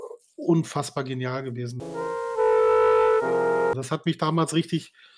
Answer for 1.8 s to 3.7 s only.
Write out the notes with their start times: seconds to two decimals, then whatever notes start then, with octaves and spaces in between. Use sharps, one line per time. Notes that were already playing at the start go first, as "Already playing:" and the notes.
Already playing: F2 C#3 E3
1.95 A#4 C5
2.37 A4 B4
3.19 C2 C3 F3 G#4 A#4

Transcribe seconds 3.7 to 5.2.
Das hat mich damals richtig,